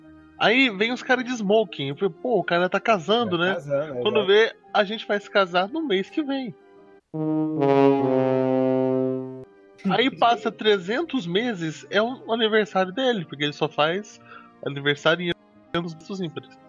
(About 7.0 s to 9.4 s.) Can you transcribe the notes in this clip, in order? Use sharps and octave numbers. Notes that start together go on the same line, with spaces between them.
D#3
C#3
C3